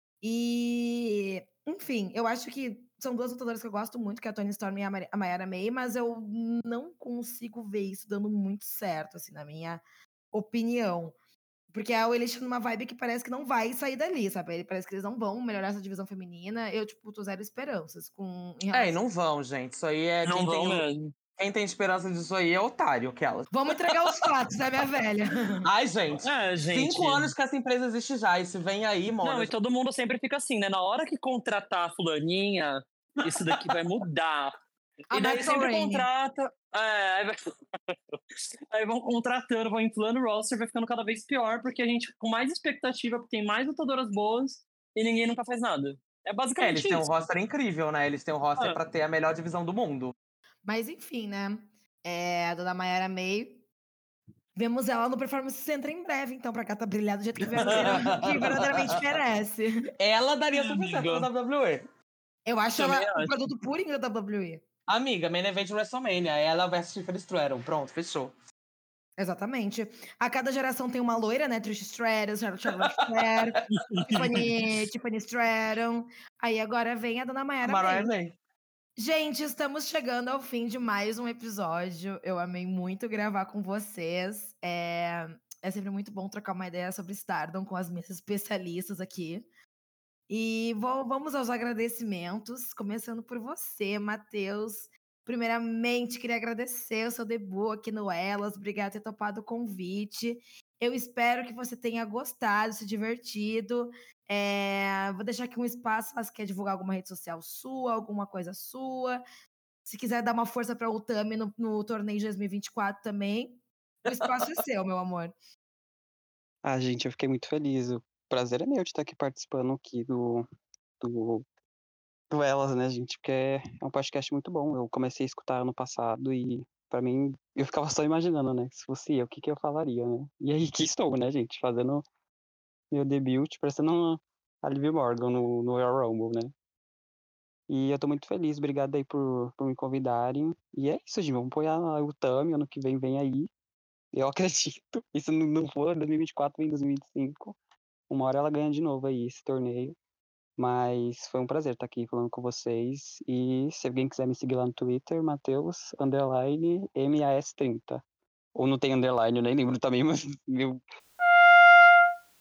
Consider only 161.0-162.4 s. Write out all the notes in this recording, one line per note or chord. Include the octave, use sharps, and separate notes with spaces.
F5